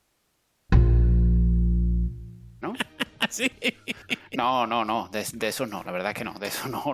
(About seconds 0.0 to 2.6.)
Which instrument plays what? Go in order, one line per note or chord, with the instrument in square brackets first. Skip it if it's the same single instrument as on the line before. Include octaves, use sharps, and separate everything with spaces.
[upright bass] A#1 F3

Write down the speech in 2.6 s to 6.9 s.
¿no? sí. No, no, no, de, de esos no, la verdad es que no, de eso no,